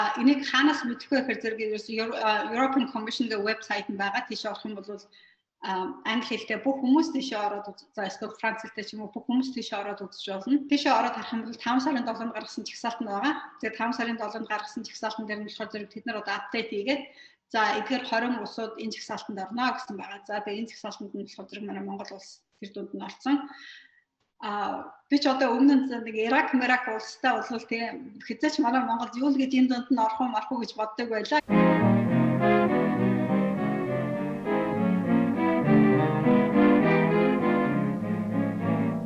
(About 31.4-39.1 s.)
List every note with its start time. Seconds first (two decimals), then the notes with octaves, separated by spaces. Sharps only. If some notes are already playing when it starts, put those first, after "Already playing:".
31.49 F3 G#3 C4 D#4 G#4
31.79 A#2 G3 A#3
32.08 C3 F3 A#3 D#4
32.38 G#3 C4 F4 G#4
32.67 E3 G#3 B3 D4 F#4
32.97 B2 G3 B3 D#4
33.27 D#3 G3 C4
33.57 C#3 E3 G#3 C#4 F#4
33.86 C3 F3 A3 D4
34.15 D3 G3 A#3
34.45 D#3 G#3 C4 E4 G#4
34.75 A2 F#3 A3 C#4
35.04 F3 A#3 C#4
35.33 G3 B3 E4
35.63 D3 F3 A3 D4 G4
35.92 C3 D#3 G#3
36.22 G#3 B3 E4
36.52 G#3 B3 D4 F4
36.81 E3 G#3 B3 D#4 G4
37.10 G#3 C4 F4 G#4
37.40 D#3 G#3 B3 D4 F4
37.70 C#3 F3 G#3
38.00 A2 F3 G#3
38.29 A2 F3 G#3 C#4
38.58 A2 E3 G3 A#3 C#4